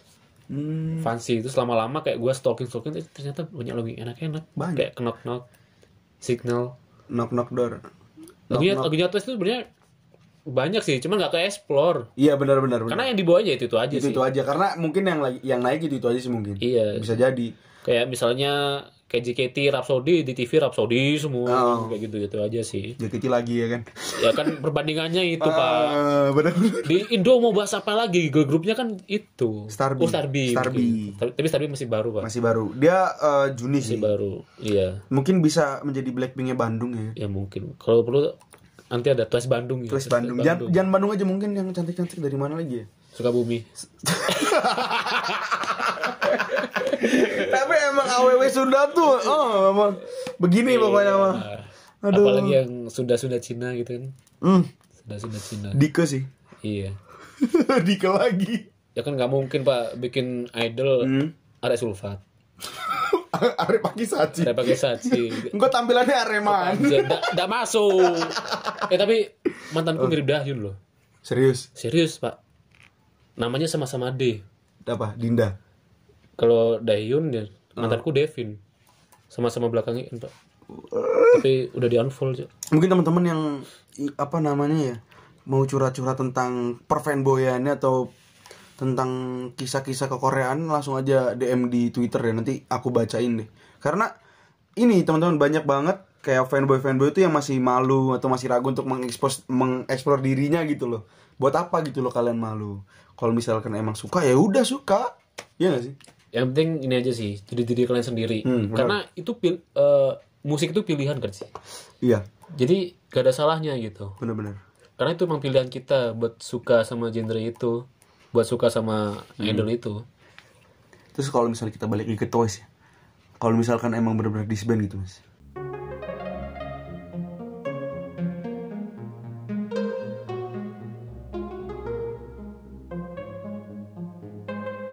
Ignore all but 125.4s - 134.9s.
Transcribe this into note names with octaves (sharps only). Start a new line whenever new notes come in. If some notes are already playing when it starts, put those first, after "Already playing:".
Already playing: C#2
C#3 F#4
G#4
C#2
C5
D#5
F#3 C#5
F5
D#5
C#2
F5
F5
C#3 D#5
F2
F3
A#3
C#3 C#5
F2
F3
A#3
G#3
A#2
A#2
G#3
A#4
G#3 C5
A#2
A#2 F#4
G#3
A#2
C2
G#3 F4
F#4
C2
G#4
A#2 A#4
C2
G#3
C2
F3 C5
G#2 C#5
G#3
G#2
F3
G#2
G#3 C5
C5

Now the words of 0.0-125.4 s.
hmm, Fancy itu lama-lama kayak gue stalking-stalking ternyata banyak lagu yang enak-enak. Banyak. Kayak knock knock, signal. knock knock door Lagunya knock lagunya Twice itu sebenarnya banyak sih, cuman nggak ke explore. Iya benar-benar. benar. Karena yang dibawanya itu itu aja itu sih. itu aja karena mungkin yang lagi yang naik itu itu aja sih mungkin. Iya. Bisa jadi. Kayak misalnya kayak JKT Rhapsody di TV Rhapsody semua Oh. kayak gitu gitu aja sih. JKT lagi ya kan. Ya kan perbandingannya itu pak. Ah, benar-benar. Di Indo mau bahas apa lagi? Girl grupnya kan itu. Starby. Oh Starby. Starby. mungkin. Tapi, Starby masih baru pak. Masih baru. Dia eh, Juni Masih sih. baru. Iya. Mungkin bisa menjadi Blackpinknya Bandung ya. Ya mungkin. Kalau perlu nanti ada Twice Bandung ya. Terus Bandung. Jangan, jangan Bandung aja mungkin yang cantik-cantik dari mana lagi ya? Sukabumi. Tapi emang AWW Sunda tuh, oh emang begini pokoknya mah. Aduh. Apalagi yang Sunda-Sunda Cina gitu kan. Hmm, Sunda-Sunda Cina. Dike sih. Iya. Dike lagi. Ya kan nggak mungkin pak bikin idol Hmm. ada sulfat. Arep pagi saji. Saya pakai saji. Engkau tampilannya Areman. Tidak masuk. Eh tapi mantanku mirip Dahyun loh. Serius? Serius pak. Namanya sama-sama D. Apa? Dinda. Kalau Dahyun ya mantanku Devin. Sama-sama belakangnya pak. Tapi udah di unfold. Mungkin teman-teman yang apa namanya ya mau curhat-curhat tentang perfanboyannya atau tentang kisah-kisah kekoreaan langsung aja DM di Twitter ya nanti aku bacain deh. Karena ini teman-teman banyak banget kayak fanboy fanboy itu yang masih malu atau masih ragu untuk mengekspos mengeksplor dirinya gitu loh. Buat apa gitu loh kalian malu? Kalau misalkan emang suka ya udah suka. Iya gak sih? Yang penting ini aja sih. Jadi diri kalian sendiri. Hmm, benar. Karena itu pil- eh, musik itu pilihan kan sih. Iya, Jadi gak ada salahnya gitu. bener-bener. Karena itu emang pilihan kita buat suka sama genre itu, buat suka sama idol itu. Terus kalau misalnya kita balik lagi ke Twice ya. Kalau misalkan emang benar-benar disband gitu mas.